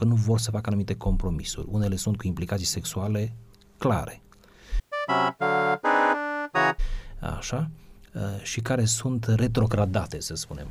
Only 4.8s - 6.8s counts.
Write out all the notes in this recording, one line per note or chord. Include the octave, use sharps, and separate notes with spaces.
D5
C3 F#3 C#4 E5 B5
D3 F#3 F5
C4 D4 D#4 G#4 B4
D4
C#3 E3 F#4 C#5 A#5 D#6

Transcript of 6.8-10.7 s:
Așa? Uh, și care sunt retrogradate, să spunem